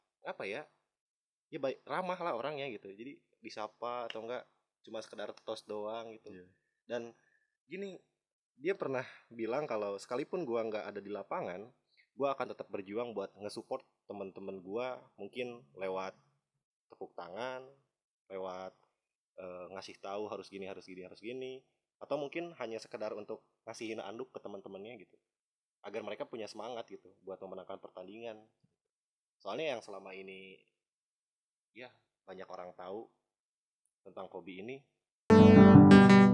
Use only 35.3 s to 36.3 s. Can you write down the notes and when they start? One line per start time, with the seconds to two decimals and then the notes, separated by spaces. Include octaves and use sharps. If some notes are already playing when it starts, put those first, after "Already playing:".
Already playing: G2 A3
35.39 G1
35.56 G3
35.74 D3
35.91 B2 G3
36.09 G3